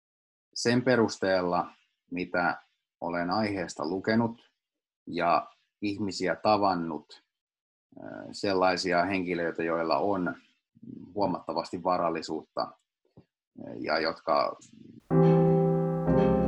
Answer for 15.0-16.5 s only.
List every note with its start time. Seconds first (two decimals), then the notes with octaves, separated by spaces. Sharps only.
15.11 E3 G3 C4 G4
16.06 C#2 C3 F3 C4 G4